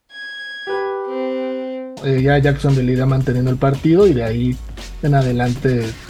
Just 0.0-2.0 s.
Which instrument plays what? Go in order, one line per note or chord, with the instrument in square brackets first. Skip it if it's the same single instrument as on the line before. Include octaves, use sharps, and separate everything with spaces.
[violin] G#6
[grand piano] G4 B4
[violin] C4